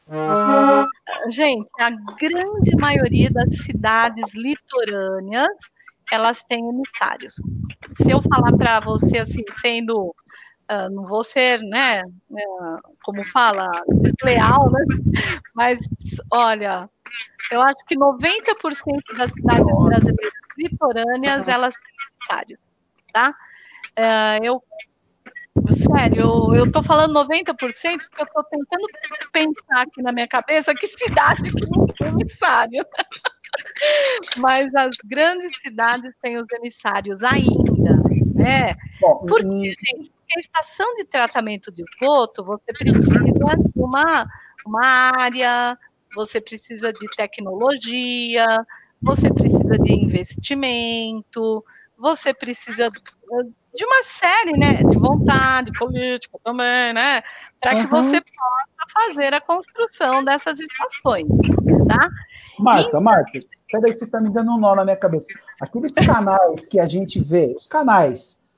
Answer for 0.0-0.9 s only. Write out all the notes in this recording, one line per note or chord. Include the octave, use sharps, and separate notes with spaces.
D#3
G#3 E6
C#4
G#3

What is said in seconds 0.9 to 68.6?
Gente, a grande maioria das cidades litorâneas elas têm emissários. Se eu falar para você assim, sendo uh, não vou ser, né, uh, como fala, desleal, né? Mas olha, eu acho que 90% das cidades brasileiras litorâneas elas têm emissários, tá? Uh, eu Sério, eu, tô falando 90% porque eu tô tentando pensar aqui na minha cabeça que cidade que não tem emissário. Mas as grandes cidades têm os emissários ainda, né? Bom, porque, gente, porque a estação de tratamento de esgoto, você precisa de uma, uma área, você precisa de tecnologia, você precisa de investimento, você precisa de uma série, né, de vontade política também, né, para que uhum. você possa fazer a construção dessas estações, tá? Marta, então, Marta, peraí que você está me dando um nó na minha cabeça. Aqueles canais que a gente vê, os canais,